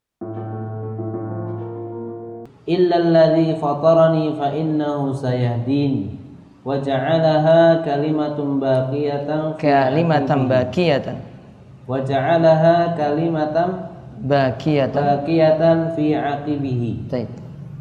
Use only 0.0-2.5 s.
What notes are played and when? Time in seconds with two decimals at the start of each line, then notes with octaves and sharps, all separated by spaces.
0.21 A2
0.37 A2
0.52 A3
0.68 A3
0.83 A3
0.98 A2
1.14 A2
1.29 F3
1.45 F4
1.60 A#4
1.76 F4
1.92 A#3
2.08 A#3
2.22 A#4